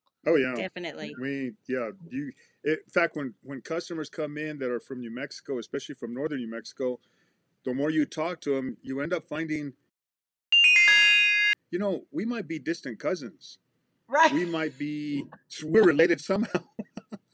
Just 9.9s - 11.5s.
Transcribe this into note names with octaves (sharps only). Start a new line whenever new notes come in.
F7
D#7
C7
G#6